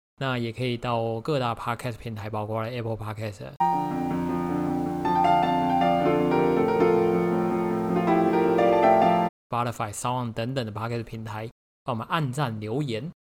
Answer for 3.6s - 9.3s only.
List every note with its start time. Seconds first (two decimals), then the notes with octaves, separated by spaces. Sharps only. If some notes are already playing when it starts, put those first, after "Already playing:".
Already playing: F3 G5 A#5
3.73 D3
3.91 F2
4.11 F2
4.29 F3
4.48 D3
4.67 F2
4.86 F2
5.05 F3 A5
5.15 G5
5.24 D3 F5 A5
5.43 F2 F5 A5
5.62 F2
5.70 G5
5.81 F3 D5 F5
6.00 D3
6.05 F4 A4
6.19 F2
6.31 G4 A#4
6.37 F2
6.57 A2 A4
6.68 A#4
6.75 F3 F4 A4
6.94 A2
7.13 F3
7.32 A2
7.50 F3
7.70 A2
7.89 F3
7.96 F4
8.07 A2 E4 G4
8.27 F3
8.33 G4 A#4
8.45 A2
8.58 D5 F5
8.64 F3
8.72 A5
8.83 A2 E5 G5
9.02 F3 F5 A5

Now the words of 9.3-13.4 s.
Spotify、Sound 等等的 podcast 平台，帮我们按赞留言。